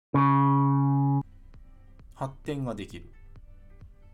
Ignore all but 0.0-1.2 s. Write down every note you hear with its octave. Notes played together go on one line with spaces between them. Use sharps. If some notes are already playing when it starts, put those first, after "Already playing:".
C#3